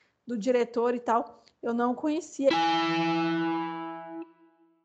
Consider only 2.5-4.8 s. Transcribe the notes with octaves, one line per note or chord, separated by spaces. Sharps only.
E4 G#5